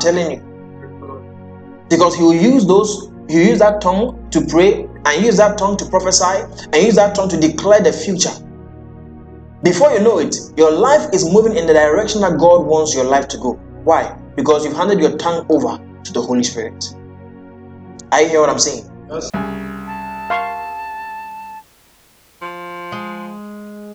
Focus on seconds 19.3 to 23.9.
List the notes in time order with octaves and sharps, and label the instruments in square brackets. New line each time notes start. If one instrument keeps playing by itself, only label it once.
[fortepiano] C2 C#3 G#5
[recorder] A5
[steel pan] F5 C6 C#6
[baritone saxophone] F3
[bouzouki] G#3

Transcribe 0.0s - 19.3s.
telling you. Because He will use those, Will use that tongue to pray, and use that tongue to prophesy, and use that tongue to declare the future. Before you know it, your life is moving in the direction that God wants your life to go. Why? Because you've handed your tongue over to the Holy Spirit. I hear what I'm saying. Yes,